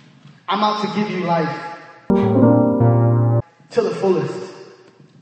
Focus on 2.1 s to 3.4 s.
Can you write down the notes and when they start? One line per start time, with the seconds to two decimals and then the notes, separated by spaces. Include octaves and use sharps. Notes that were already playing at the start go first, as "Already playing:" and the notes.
Already playing: G3 A#3
2.22 A2
2.35 C4
2.41 A#2 A#3 D4
2.80 A#2